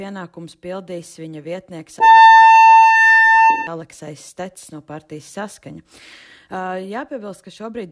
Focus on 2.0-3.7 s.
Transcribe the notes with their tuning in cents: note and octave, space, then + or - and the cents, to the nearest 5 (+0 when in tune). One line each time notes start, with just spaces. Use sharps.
A5 +30